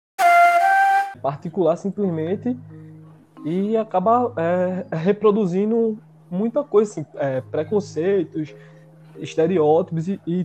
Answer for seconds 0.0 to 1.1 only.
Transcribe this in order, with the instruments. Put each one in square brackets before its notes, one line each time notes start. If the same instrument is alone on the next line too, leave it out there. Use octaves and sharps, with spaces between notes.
[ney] G5
F5
G5